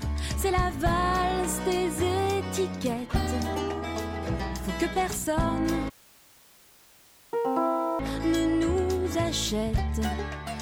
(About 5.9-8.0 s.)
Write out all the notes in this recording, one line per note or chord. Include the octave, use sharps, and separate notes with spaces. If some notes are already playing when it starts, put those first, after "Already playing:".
A#4
C4
E4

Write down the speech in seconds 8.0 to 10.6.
ne nous achète.